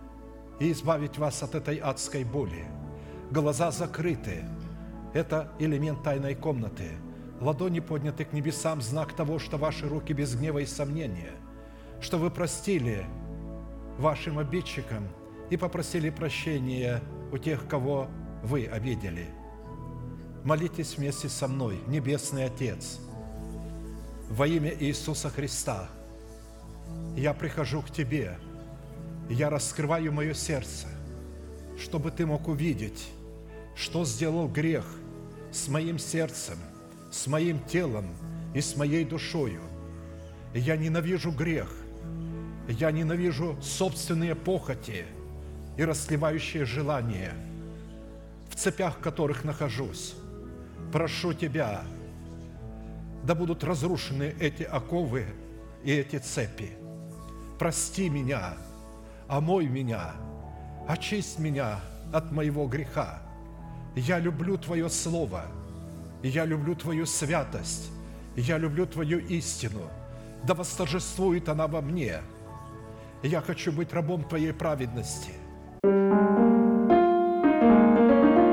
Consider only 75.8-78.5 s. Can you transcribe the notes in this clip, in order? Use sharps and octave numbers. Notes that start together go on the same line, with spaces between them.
G3
G#3
A#3
F4
D#4
A#3
G#3
A#3
C#4
D#4
F4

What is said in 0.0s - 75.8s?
и избавить вас от этой адской боли. Глаза закрыты– это элемент тайной комнаты. Ладони подняты к небесам– знак того, что ваши руки без гнева и сомнения, что вы простили вашим обидчикам и попросили прощения у тех, кого вы обидели. Молитесь вместе со мной, Небесный Отец– во имя Иисуса Христа я прихожу к Тебе, я раскрываю мое сердце, чтобы Ты мог увидеть, что сделал грех с моим сердцем, с моим телом и с моей душою. Я ненавижу грех, я ненавижу собственные похоти и расливающие желания, в цепях которых нахожусь. Прошу Тебя, да будут разрушены эти оковы и эти цепи. Прости меня, омой меня, очисть меня от моего греха. Я люблю Твое Слово, я люблю Твою святость, я люблю Твою истину. Да восторжествует она во мне. Я хочу быть рабом Твоей праведности.